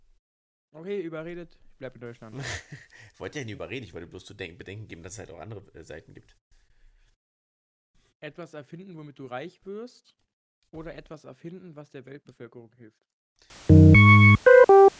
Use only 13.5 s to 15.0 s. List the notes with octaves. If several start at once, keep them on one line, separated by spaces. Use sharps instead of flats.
F#2 D#3
G#2 C#6
B4 C5
G4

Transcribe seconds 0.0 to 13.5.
Okay, überredet. Ich bleibe in Deutschland. Ich wollte ja nicht überreden, ich wollte bloß zu denken, bedenken geben, dass es halt auch andere äh, Seiten gibt. etwas erfinden, womit du reich wirst, oder etwas erfinden, was der Weltbevölkerung hilft.